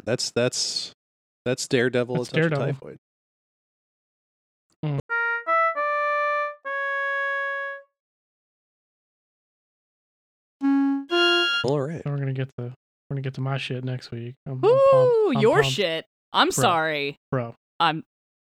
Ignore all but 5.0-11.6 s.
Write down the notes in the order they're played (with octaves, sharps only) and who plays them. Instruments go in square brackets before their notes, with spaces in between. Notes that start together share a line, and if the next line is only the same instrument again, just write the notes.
[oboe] A#4
E5
D5
C#5
[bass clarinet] C#4
[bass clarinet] F4 [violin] F6 G#6